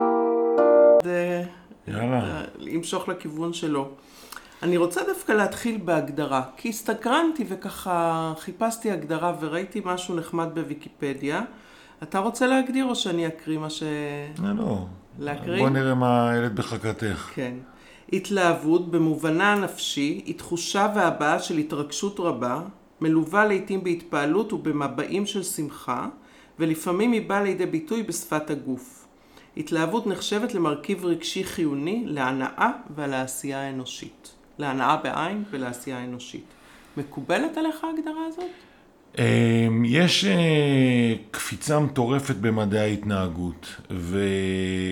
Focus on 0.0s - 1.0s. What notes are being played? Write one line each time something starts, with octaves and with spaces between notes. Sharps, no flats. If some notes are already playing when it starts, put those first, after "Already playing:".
Already playing: A#3 E4 G4
D4 F4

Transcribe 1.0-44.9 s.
Uh, יאללה. ימשוך לכיוון שלו. אני רוצה דווקא להתחיל בהגדרה, כי הסתקרנתי וככה חיפשתי הגדרה וראיתי משהו נחמד בוויקיפדיה. אתה רוצה להגדיר או שאני אקריא מה ש... לא, לא. להקריא? בוא נראה מה הילד בחכתך. כן. התלהבות במובנה הנפשי היא תחושה והבעה של התרגשות רבה, מלווה לעיתים בהתפעלות ובמבעים של שמחה, ולפעמים היא באה לידי ביטוי בשפת הגוף. התלהבות נחשבת למרכיב רגשי חיוני להנאה ולעשייה האנושית. להנאה בעין ולעשייה אנושית. מקובלת עליך ההגדרה הזאת? אמ, יש אה, קפיצה מטורפת במדעי ההתנהגות,